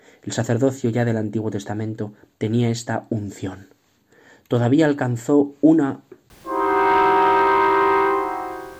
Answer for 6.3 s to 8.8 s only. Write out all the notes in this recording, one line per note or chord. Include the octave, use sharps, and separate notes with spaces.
D#4 E4 F#4 G4 C5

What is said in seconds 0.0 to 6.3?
El sacerdocio ya del Antiguo Testamento tenía esta unción. Todavía alcanzó una